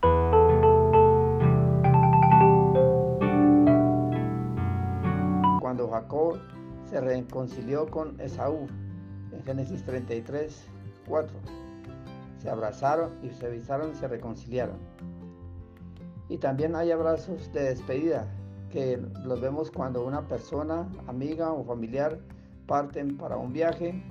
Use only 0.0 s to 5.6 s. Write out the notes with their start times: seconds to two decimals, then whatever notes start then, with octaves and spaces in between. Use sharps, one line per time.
0.03 E2 B4 B5
0.33 A4 A5
0.49 C3 E3 A3
0.63 A4 A5
0.93 E2 A4 A5
1.40 C3 E3 G3
1.84 C3 G5
1.94 A5
2.03 G5
2.13 A5
2.23 G5
2.30 G3 C4 F#4 B4 A5
2.41 G4 G5
2.75 B2 C5
3.21 G3 D4 F#4 A4
3.67 B2 E5
4.12 A3 E4
4.57 F#2
5.03 D3 F#3 C4 F#4
5.44 B5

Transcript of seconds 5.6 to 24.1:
cuando Jacob se reconcilió con Esaú en Génesis 33, 4. Se abrazaron y se besaron y se reconciliaron. Y también hay abrazos de despedida, que los vemos cuando una persona, amiga o familiar parten para un viaje